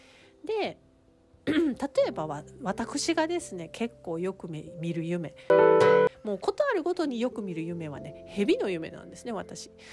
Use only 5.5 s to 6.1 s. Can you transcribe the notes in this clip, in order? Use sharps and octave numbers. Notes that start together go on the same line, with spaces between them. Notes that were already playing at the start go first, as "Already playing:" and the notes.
Already playing: E3 G3 B4
A4
D3 F#3 B4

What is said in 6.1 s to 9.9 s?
もうことあるごとによく見る夢はね蛇の夢なんですね私。